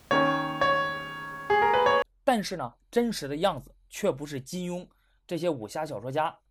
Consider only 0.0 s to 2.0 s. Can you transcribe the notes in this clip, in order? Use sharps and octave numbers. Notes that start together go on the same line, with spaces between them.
D#3 A#3 C#4 C#5
C#5
G#4
A#4
B4
C#5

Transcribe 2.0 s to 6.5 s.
但是呢，真实的样子却不是金庸这些武侠小说家。